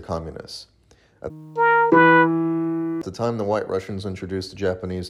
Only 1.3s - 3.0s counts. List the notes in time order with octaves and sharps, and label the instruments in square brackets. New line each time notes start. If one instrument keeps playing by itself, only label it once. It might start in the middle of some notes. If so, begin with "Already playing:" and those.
Already playing: [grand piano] D#3
[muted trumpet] A#4
[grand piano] E3 [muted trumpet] B4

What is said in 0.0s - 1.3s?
Communists. At